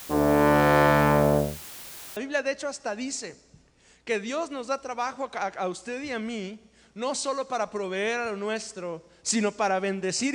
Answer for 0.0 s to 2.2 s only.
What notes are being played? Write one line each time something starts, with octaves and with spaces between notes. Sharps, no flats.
D2 D3